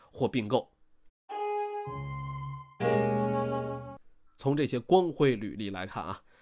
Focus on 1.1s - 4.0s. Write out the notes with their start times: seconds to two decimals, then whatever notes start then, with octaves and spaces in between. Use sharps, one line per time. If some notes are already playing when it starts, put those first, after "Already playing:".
1.30 G#4
1.87 C#2 C#3 C6
2.80 D#1 B2 G3 G#3 A#3 C#4 G4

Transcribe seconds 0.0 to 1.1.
或并购。